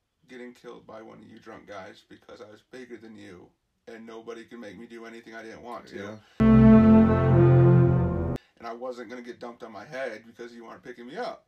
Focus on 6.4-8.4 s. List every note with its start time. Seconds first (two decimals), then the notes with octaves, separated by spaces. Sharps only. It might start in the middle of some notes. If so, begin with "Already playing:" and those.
Already playing: C2 C3 A3
6.76 F1 F2 C3
7.06 A3
7.35 F3
7.93 F1 E2 C3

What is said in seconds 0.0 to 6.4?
getting killed by one of you drunk guys because I was bigger than you and nobody could make me do anything I didn't want to. Yeah.